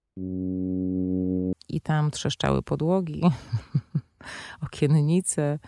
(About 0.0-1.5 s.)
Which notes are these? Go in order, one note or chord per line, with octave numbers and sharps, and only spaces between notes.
F#2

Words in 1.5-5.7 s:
I tam trzeszczały podłogi, okiennice,